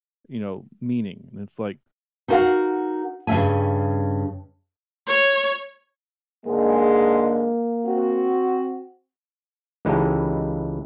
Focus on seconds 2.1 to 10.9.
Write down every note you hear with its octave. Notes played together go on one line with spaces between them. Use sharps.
D#4 E4 F#4 A#4 F5 F#5
G2 C#3 A#3 C4 E5 G#5
C#5
G#2 D3 G#3 A#3
C4 F#4
C#2 E3 G#3 D#4 G4 A4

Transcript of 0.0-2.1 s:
you know meaning. And it's like